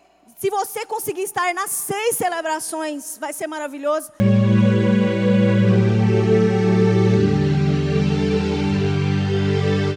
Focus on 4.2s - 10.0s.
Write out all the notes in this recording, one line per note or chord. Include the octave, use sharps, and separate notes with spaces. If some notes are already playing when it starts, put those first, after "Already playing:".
Already playing: A2 G3 C#5
B4
B4
A2 F#3 A3 G4
A4
A4
E2 D3 G3 G4
A4
G2 D3 G3 G4
A4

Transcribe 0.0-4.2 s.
se você conseguir estar nas seis celebrações, vai ser maravilhoso.